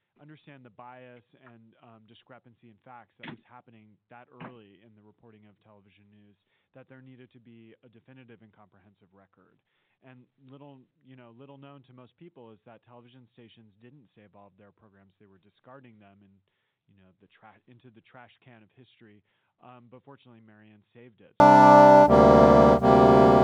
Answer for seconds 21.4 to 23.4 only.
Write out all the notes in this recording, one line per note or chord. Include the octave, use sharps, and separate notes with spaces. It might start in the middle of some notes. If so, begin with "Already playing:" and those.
Already playing: C3 G3 D4
D2 C3 G3 A#3
D2 C3 G3 A#3